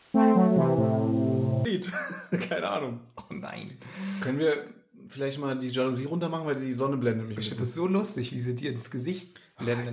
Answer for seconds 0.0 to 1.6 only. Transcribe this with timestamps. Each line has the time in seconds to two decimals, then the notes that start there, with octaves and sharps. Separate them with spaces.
0.14 A3 C4
0.35 F#3 A3
0.51 F#3
0.56 C3 E3
0.77 A2 C3